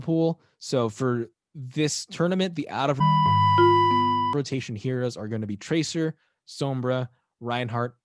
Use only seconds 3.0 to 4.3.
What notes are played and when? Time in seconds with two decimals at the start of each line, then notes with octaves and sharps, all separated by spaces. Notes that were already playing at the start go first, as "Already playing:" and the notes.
Already playing: D#3 G3 B5
3.26 G#2
3.58 F4
3.91 B3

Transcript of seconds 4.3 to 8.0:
rotation heroes are going to be Tracer, Sombra, Reinhardt,